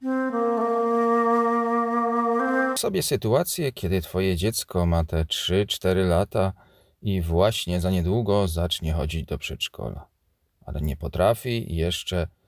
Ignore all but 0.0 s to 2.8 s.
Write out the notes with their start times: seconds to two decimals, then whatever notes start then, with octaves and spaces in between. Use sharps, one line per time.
0.02 C4
0.32 A#3
0.58 A3
0.62 A#3
2.40 C4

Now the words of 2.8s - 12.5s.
sobie sytuację, kiedy Twoje dziecko ma te 3-4 lata i właśnie za niedługo zacznie chodzić do przedszkola, ale nie potrafi jeszcze